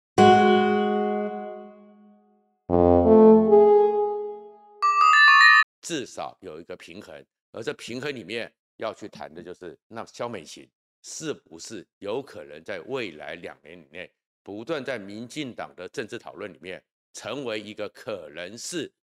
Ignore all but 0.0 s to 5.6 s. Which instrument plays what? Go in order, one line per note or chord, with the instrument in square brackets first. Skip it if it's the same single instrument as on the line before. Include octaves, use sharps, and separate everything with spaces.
[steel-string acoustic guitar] G#3 F#4 [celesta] F#5
[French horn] F2
A3
G#4
[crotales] D6
D#6
A6
C#6
A#6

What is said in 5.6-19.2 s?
至少有一个平衡。而这平衡里面要去谈的就是，那萧美琴是不是有可能在未来两年以内，不断在民进党的政治讨论里面，成为一个可能是